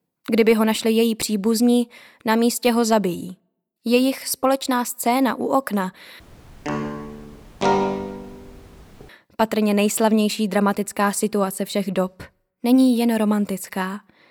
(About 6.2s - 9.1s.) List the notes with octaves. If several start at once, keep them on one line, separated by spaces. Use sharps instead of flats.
D2 D3
G1 G3 A#3 B3 A#4